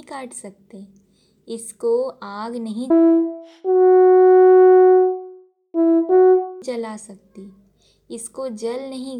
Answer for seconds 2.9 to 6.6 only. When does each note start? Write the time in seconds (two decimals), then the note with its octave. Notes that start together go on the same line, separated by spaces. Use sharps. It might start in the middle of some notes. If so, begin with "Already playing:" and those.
Already playing: E4
3.67 F#4
5.75 E4
6.10 F#4